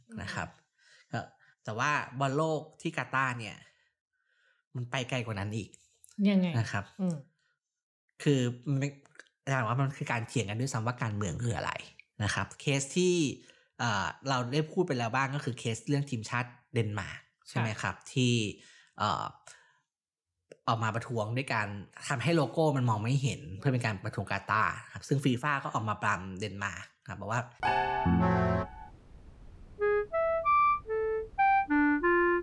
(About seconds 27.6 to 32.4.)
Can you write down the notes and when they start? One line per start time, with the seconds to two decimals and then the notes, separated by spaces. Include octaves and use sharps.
27.63 C3 F#5 G#5 A5
28.06 F2 A2
28.19 F#3 A3 C4
29.81 G#4
30.13 E5
30.45 D6
30.87 A4
31.39 G5
31.69 D4
32.02 F4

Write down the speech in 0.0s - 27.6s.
นะครับเอ่อแต่ว่าบอลโลกที่กาตาร์เนี่ยมันไปไกลกว่านั้นอีกยังไงนะครับอืมคือมันเป็นอาจารย์ว่ามันคือการเถียงกันด้วยซ้ำว่าการเมืองคืออะไรนะครับ เคสที่เอ่อเราได้พูดไปแล้วบ้างก็คือเคสเรื่องทีมชาติเดนมาร์กใช่ไหมครับ ที่เอ่อออกมาประท้วงด้วยการทำให้โลโก้มันมองไม่เห็นเพื่อเป็นการประท้วงกาตาร์ครับ ซึ่งฟีฟ่าก็ออกมาปรามเดนมาร์กครับบอกว่า